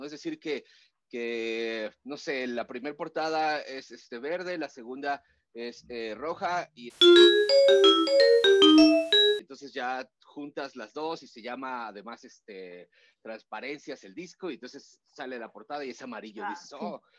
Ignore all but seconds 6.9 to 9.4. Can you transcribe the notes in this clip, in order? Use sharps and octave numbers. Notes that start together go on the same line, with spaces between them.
F4
G#4
C#5
G4
E4
C#5
A#4
G4
D#4
E5
G#4